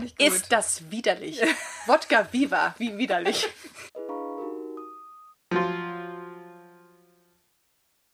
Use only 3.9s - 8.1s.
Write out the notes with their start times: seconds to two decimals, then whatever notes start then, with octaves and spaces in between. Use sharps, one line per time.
3.95 E4 G#4 B4 D#5
4.09 D4 G#4 F5 A#5 B5 C#6
4.38 D#4 F#4 G4 A#4
4.77 D#6
5.51 F3 F#3 F4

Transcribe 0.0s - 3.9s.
Ich gut. Ist das widerlich? Wodka Viva. Wie widerlich.